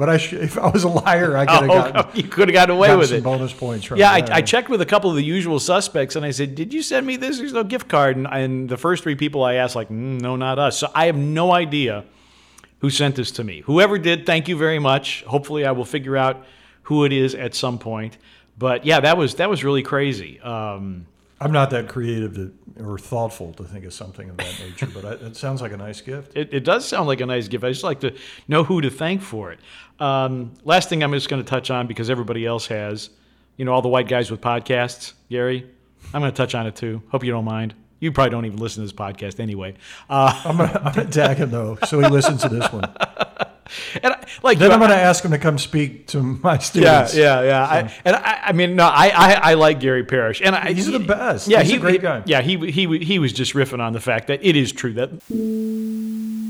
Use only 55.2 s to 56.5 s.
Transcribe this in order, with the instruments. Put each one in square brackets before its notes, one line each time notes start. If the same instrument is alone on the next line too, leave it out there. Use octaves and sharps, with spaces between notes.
[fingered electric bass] A3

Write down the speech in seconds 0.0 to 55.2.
But I sh- if I was a liar, I could have Oh, gotten, you could have gotten away gotten with some it. bonus points from Yeah. I, I checked with a couple of the usual suspects, and I said, "Did you send me this? There's no gift card." And, and the first three people I asked, like, mm, "No, not us." So I have no idea who sent this to me. Whoever did, thank you very much. Hopefully, I will figure out who it is at some point. But yeah, that was that was really crazy. Um, I'm not that creative to, or thoughtful to think of something of that nature, but I, it sounds like a nice gift. it, it does sound like a nice gift. I just like to know who to thank for it. Um, last thing I'm just going to touch on because everybody else has, you know, all the white guys with podcasts. Gary, I'm going to touch on it too. Hope you don't mind. You probably don't even listen to this podcast anyway. Uh, I'm gonna, I'm gonna tag him though, so he listens to this one. and I, like Then I'm gonna ask him to come speak to my yeah, students. yeah, yeah. I, and I, I mean, no, I, I, I like Gary Parrish, and I, He's the best. Yeah, He's he, a great guy. Yeah, he, he, he was just riffing on the fact that it is true that